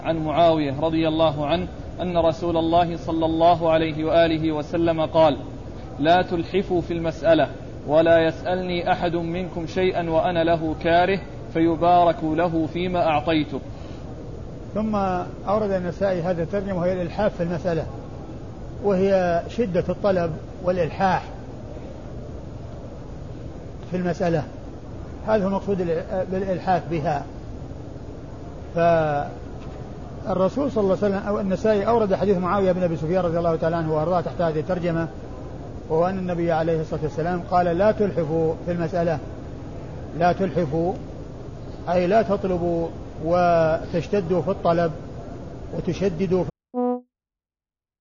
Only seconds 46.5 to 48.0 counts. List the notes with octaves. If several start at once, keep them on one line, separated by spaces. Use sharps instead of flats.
B3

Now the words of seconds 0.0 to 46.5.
عن معاوية رضي الله عنه أن رسول الله صلى الله عليه وآله وسلم قال لا تلحفوا في المسألة ولا يسألني أحد منكم شيئا وأنا له كاره فيبارك له فيما أعطيته. ثم أورد النسائي هذا الترجمة وهي الإلحاف في المسألة وهي شدة الطلب والإلحاح في المسألة. هذا هو المقصود بالإلحاح بها. فالرسول صلى الله عليه وسلم أو النسائي أورد حديث معاوية بن أبي سفيان رضي الله تعالى عنه وأرضاه تحت هذه الترجمة وهو أن النبي عليه الصلاة والسلام قال لا تلحفوا في المسألة لا تلحفوا أي لا تطلبوا وتشتدوا في الطلب وتشددوا في